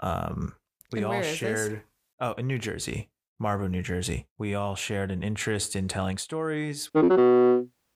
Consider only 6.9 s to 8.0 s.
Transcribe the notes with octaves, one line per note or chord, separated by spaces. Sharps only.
D#3
F2
F#3
B2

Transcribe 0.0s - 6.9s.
um we all shared this? Oh, in New Jersey. Marlboro, New Jersey. We all shared an interest in telling stories.